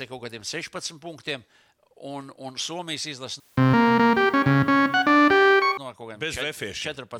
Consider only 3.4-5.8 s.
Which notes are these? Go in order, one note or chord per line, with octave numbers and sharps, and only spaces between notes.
C3
A#3
A#3
G4
C#4
C#3
C#4
F#5
D4
G4
C#6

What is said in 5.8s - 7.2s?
no kaut kādiem Bez vefiešiem. 14